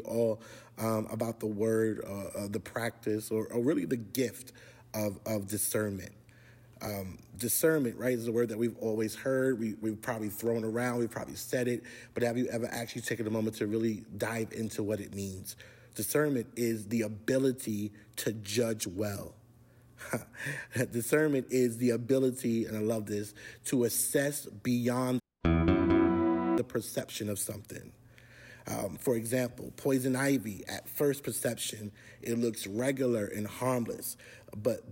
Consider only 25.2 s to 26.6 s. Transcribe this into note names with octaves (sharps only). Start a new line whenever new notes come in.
E2 F#3 B3 E4
F#2
F#2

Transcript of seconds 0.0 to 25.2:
all um, about the word, uh, uh, the practice, or, or, really the gift of, of discernment. Um, discernment, right, is a word that we've always heard. We, we've probably thrown around, we've probably said it, but have you ever actually taken a moment to really dive into what it means? Discernment is the ability to judge well. Discernment is the ability, and I love this, to assess beyond